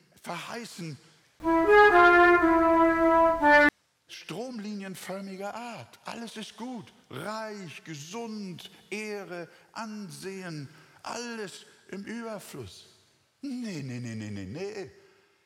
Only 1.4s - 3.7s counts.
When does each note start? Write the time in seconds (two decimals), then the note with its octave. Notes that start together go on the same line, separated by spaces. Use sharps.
1.41 E4
1.66 G#4
1.90 F4
2.40 E4
3.39 D4